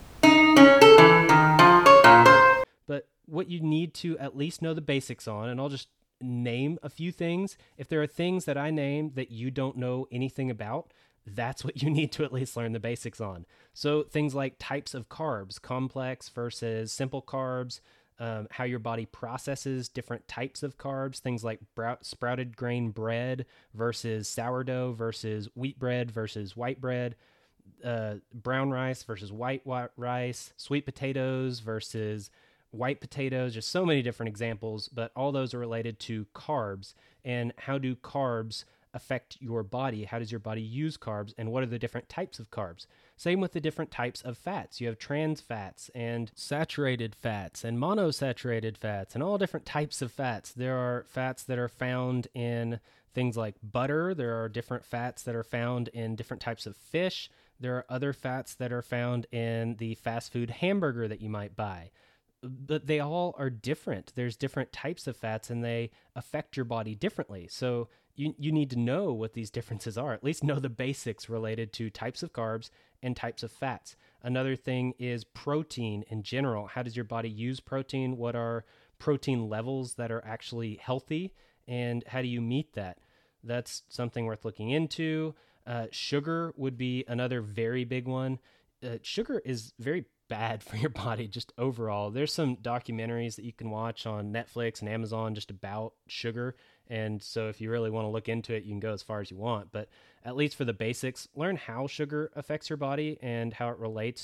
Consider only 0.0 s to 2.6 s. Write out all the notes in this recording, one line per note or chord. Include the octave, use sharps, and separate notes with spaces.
D#4
C#4
A4
E3
D#3
F3
C#5
A#2
C5